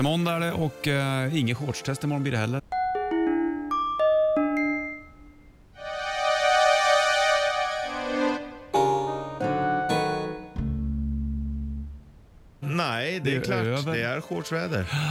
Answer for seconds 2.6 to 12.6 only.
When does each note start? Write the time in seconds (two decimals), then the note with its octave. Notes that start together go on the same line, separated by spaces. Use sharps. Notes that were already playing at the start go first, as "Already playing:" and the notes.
2.72 F#5
2.95 G#4
3.11 E4
3.27 D4
3.71 D6
4.00 D#5
4.37 D4
4.57 C7
5.72 D5 D#5 F#5 G5
7.41 G#6 D7
7.82 B3 D4 C5
8.74 C#3 D4 F4 G4 A#4 G#5
9.07 D#4
9.40 D3 F#3 D#4 C5 F#5
9.89 D#3 F#3 A4 B4 C#6
10.56 C#2 A3